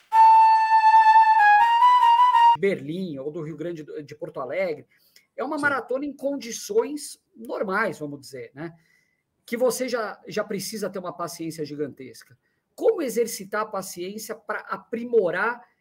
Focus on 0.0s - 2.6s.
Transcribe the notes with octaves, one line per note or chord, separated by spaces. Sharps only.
A5
G#5
A#5
B5
A#5
B5
A#5